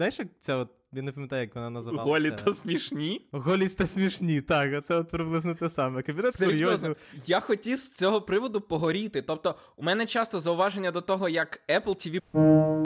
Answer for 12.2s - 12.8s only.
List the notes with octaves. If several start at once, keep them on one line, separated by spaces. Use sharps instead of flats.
D#3